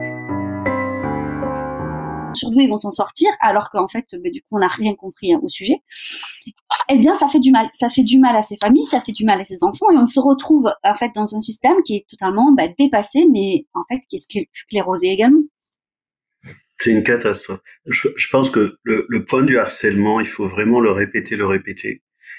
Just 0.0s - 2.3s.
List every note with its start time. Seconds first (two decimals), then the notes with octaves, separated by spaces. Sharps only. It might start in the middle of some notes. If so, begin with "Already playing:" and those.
Already playing: B2 D#4 B6
0.29 G2
0.66 C4 B6
1.03 D2
1.42 C4
1.79 D#2